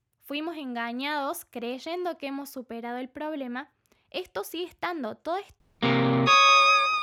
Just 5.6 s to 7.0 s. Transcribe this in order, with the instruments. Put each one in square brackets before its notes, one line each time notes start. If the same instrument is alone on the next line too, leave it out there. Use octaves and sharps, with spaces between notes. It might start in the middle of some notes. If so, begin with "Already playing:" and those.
[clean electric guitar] C3 A#3
[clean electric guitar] C#5 [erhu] D#6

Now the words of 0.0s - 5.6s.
fuimos engañados creyendo que hemos superado el problema, esto sigue estando, toda